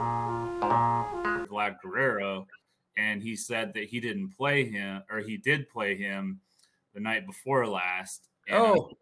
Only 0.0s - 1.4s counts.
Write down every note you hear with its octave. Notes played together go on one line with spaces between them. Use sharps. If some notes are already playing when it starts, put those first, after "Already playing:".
Already playing: A#2 G#4
F4
G#2
A#2 G#4
F4
G#3